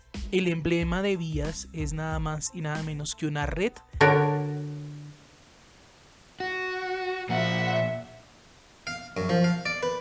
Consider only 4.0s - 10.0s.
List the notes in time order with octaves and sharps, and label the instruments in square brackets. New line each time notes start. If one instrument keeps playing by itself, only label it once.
[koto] D3 F#4 A#4 C#5 D5
[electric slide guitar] F#4
[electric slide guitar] A#2 F3 A#3 [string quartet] E5 F#5
[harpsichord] F5
F#2
F3
F5
D5
B4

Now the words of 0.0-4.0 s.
el emblema de vías es nada más y nada menos que una red